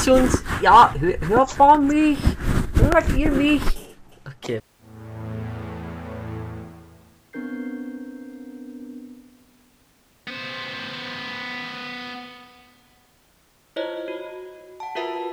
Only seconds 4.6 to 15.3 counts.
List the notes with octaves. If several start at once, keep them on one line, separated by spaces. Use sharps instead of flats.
E2 A2
B3 C4 D4 A#4 G6 C7
B3 C5
E4 F4 C5 C#5 D#5
F#4
F#5 A5
F4 F#4 A#4 B4 E5 A5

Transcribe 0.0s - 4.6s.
schon. Ja, hör- hört man mich? Hört ihr mich? Okay,